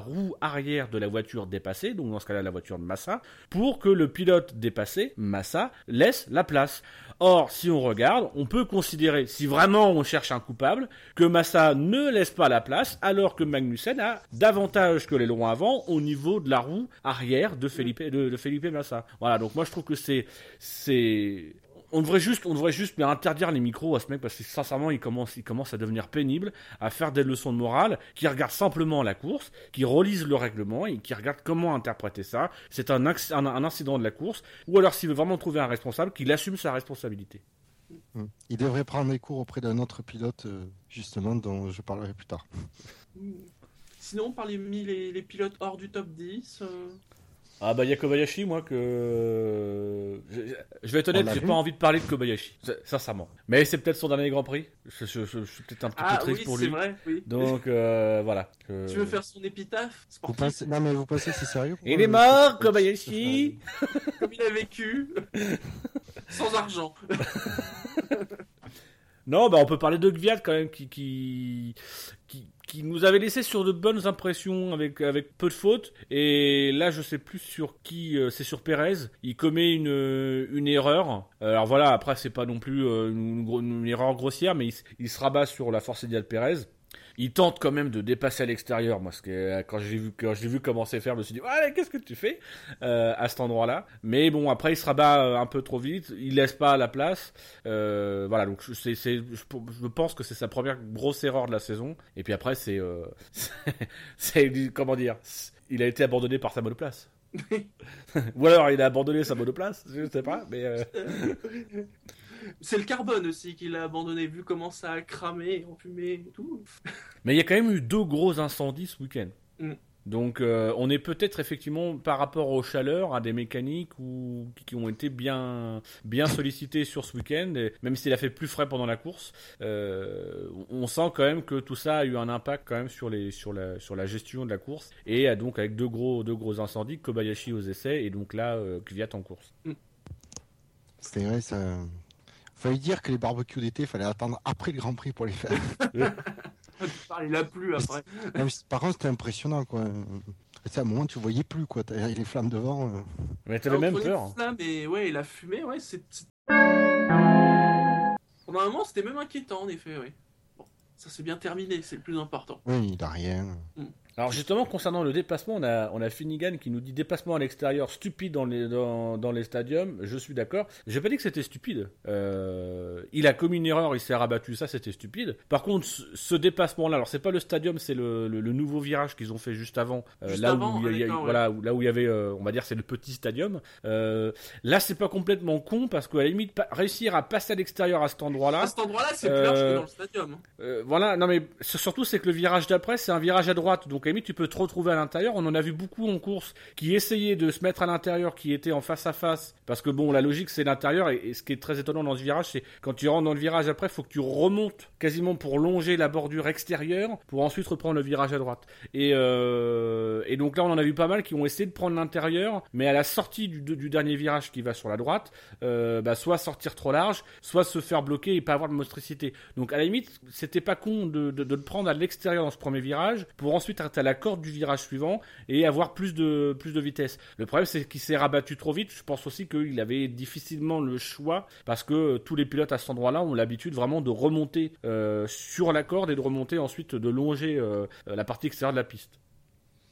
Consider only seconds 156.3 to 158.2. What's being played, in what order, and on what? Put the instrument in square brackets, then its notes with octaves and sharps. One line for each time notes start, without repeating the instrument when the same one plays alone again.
[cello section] F#3 A3 [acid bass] D4 [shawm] C#5
[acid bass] E3 [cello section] G#3 C4 F4 [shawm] G#5